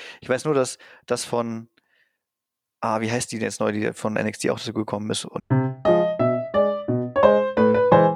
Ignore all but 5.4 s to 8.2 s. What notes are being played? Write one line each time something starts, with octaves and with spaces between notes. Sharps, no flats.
C3
F3 G#3 D#5
B2 E5
G#3 D5
B2
C#5
G#3 C5
A2 B4
B4
E3 G#3 C5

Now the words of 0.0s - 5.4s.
Ich weiß nur, dass das von, ah, wie heißt die denn jetzt neu, die von NXT auch dazu gekommen ist und